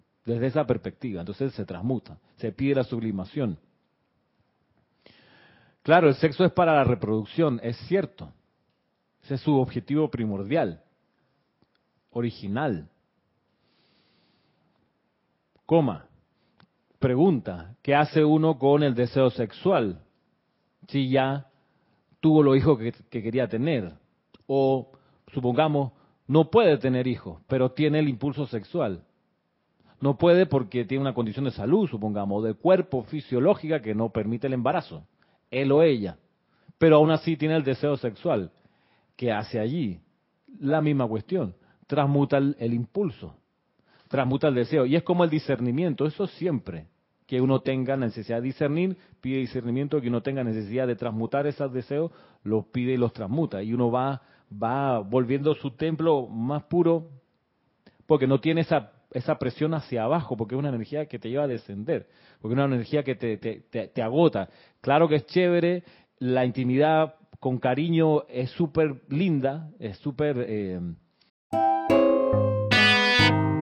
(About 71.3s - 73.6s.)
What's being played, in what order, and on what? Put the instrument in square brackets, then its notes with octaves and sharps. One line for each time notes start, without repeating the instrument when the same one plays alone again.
[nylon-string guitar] E4 [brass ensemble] G5
[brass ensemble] B1 C5 [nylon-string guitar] C4 G#4 C#5 [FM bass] E4
[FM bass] G#2
[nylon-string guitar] G#3 D5 [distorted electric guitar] B3
[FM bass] G#2 [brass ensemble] C3 [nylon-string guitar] D#3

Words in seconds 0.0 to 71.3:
desde esa perspectiva. Entonces se transmuta, se pide la sublimación. Claro, el sexo es para la reproducción, es cierto. Ese es su objetivo primordial, original. Coma. Pregunta, ¿qué hace uno con el deseo sexual? Si ya tuvo los hijos que, que quería tener. O supongamos, no puede tener hijos, pero tiene el impulso sexual. No puede porque tiene una condición de salud, supongamos, de cuerpo fisiológica que no permite el embarazo, él o ella. Pero aún así tiene el deseo sexual. ¿Qué hace allí? La misma cuestión. Transmuta el, el impulso, transmuta el deseo. Y es como el discernimiento, eso siempre que uno tenga necesidad de discernir, pide discernimiento, que uno tenga necesidad de transmutar esos deseos, los pide y los transmuta. Y uno va va volviendo su templo más puro porque no tiene esa, esa presión hacia abajo, porque es una energía que te lleva a descender, porque es una energía que te, te, agota. Claro que es chévere, la intimidad con cariño es súper linda, es súper, eh,